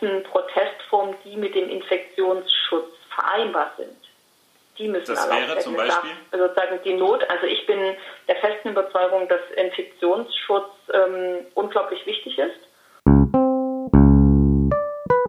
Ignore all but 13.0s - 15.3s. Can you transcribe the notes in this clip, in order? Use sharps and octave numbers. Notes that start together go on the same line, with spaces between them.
C#2
C4
C#2
D5
B4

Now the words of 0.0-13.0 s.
eine Protestform, die mit dem Infektionsschutz vereinbar sind. Die müssen das wäre werden. zum Beispiel? Also sozusagen die Not. Also ich bin der festen Überzeugung, dass Infektionsschutz ähm, unglaublich wichtig ist,